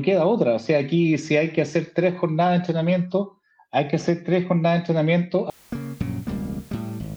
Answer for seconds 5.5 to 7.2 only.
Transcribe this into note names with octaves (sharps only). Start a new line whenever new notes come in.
C#3 A#3
A#1 F#2 A#2 C#3
E1 C#2 G3 A#3
A2 G3
G#1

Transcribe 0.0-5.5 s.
queda otra. O sea, aquí si hay que hacer tres jornadas de entrenamiento, hay que hacer tres jornadas de entrenamiento